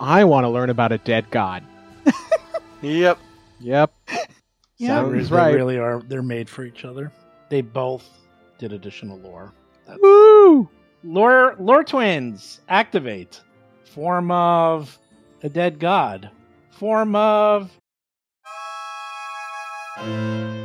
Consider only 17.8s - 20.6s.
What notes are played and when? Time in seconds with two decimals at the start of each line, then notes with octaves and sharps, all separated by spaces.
18.46 E5 G#5 C#6
19.97 A2 E4 C5 F5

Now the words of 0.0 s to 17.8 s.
I want to learn about a dead god. Yep. Yep. Yeah. Sounds They- they right. really are. They're made for each other. They both did additional lore. That's- Woo! lore, lore twins activate. Form of a dead god. Form of